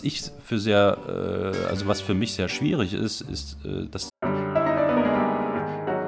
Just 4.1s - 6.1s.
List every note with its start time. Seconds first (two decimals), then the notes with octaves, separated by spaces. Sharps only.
4.22 F#2 D3 G3
4.55 E4 E5
4.66 D#4 D#5
4.77 D4 D5
4.89 B3 B4
4.97 A#3 A#4
5.05 G#3 G#4
5.13 G3 G4
5.55 G#2 D#3 G#3
5.87 F#3 F#4